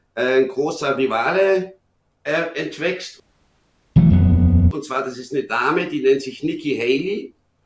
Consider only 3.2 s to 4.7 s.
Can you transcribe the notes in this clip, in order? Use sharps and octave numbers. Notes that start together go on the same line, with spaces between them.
E1 E3 F#3 A3
D#1 F2 B3